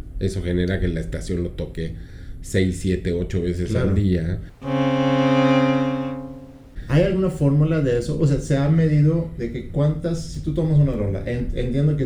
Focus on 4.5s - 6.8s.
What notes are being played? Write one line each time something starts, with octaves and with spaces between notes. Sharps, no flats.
C#3 C4